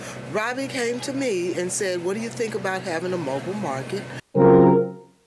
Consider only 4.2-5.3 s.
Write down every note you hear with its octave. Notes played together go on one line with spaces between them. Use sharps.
C#3 F#3 C4 F4 A#4